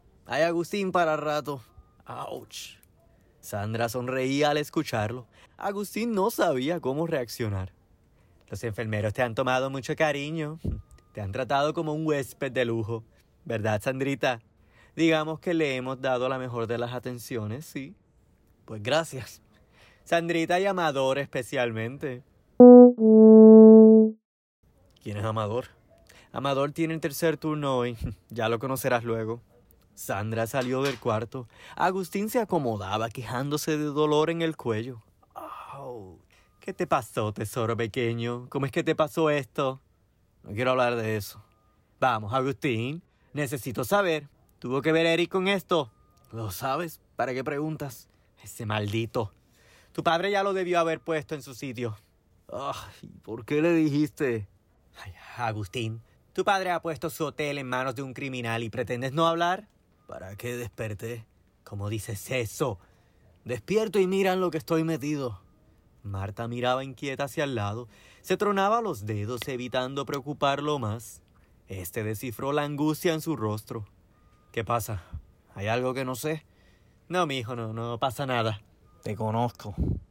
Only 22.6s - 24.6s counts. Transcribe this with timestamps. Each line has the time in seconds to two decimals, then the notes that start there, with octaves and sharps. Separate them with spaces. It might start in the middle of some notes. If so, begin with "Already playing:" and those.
Already playing: B3
23.00 A3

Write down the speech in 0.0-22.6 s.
hay Agustín para rato. ¡Auch! Sandra sonreía al escucharlo. Agustín no sabía cómo reaccionar. Los enfermeros te han tomado mucho cariño. Te han tratado como un huésped de lujo, ¿verdad, Sandrita? Digamos que le hemos dado la mejor de las atenciones, sí. Pues gracias. Sandrita y Amador especialmente.